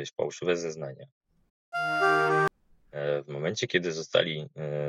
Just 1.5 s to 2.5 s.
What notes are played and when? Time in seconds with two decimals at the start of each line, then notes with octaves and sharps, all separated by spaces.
1.73 D#3 F5
2.01 G4
2.29 G4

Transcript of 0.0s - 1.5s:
fałszywe zeznania,